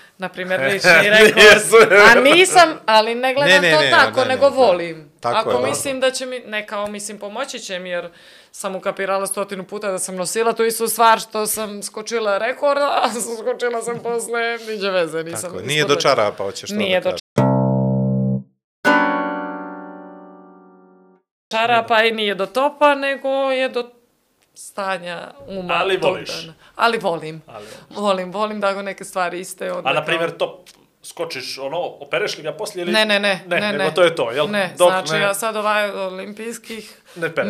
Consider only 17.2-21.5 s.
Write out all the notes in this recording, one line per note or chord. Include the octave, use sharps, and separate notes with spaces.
C2
F#3 G3 A#3 C#4 D4 B4